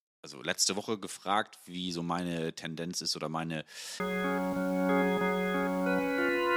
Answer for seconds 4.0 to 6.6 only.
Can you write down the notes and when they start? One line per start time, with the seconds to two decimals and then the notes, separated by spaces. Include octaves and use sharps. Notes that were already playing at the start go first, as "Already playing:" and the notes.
Already playing: F#3 G#4
4.24 C#4
4.56 F#3
4.89 G#4
5.21 F#3
5.54 C#4
5.86 B4
6.18 F4